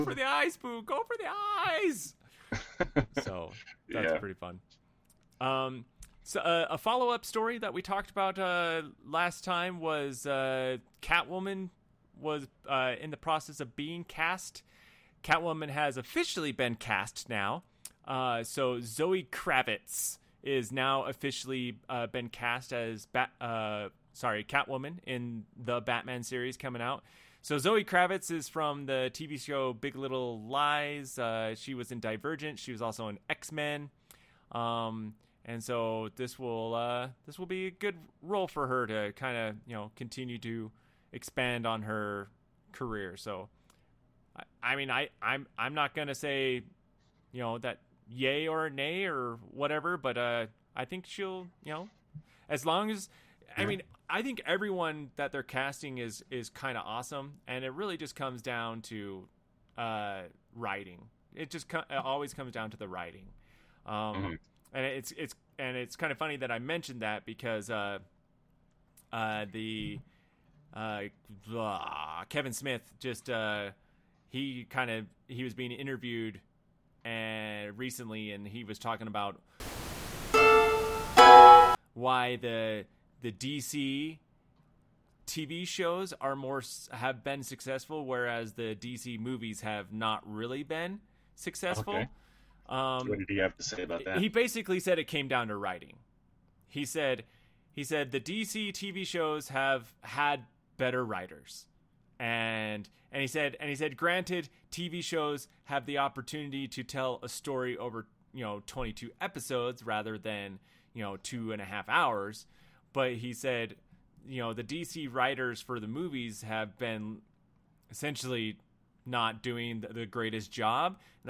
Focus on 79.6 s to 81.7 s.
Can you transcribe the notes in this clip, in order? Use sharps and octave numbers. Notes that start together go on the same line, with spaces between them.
A4 D5 F5
F#4 B4 E5 G#5